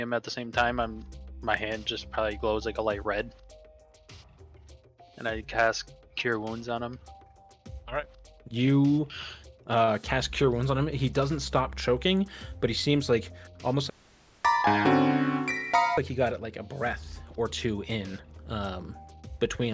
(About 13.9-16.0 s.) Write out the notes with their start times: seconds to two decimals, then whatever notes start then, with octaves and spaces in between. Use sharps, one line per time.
14.45 A#5 B5 D6 A6
14.64 G#2 F5 G#5
14.85 D3 C4 C#4 F#4
15.48 A#6 B6 D7
15.73 F5 A#5 B5 D#6 C#7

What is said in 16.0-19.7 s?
like he got it like a breath or two in um between